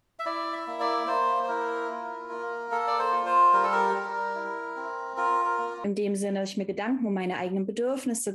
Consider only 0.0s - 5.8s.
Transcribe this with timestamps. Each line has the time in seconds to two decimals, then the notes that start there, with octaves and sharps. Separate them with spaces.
0.19 E5
0.26 E4 D5
0.53 E5
0.67 A#3
0.80 D5
1.07 A#3 C5
1.43 C5
1.48 E4 A#4
1.89 F4
2.30 A#3
2.71 A#3 A4
2.87 D5
2.99 C5
3.12 F4
3.26 C5
3.53 G3 A#4
3.63 A4
3.72 A#4
3.94 G3
4.35 E4
4.76 C4
5.17 F4 A#4
5.45 A#4
5.58 A#3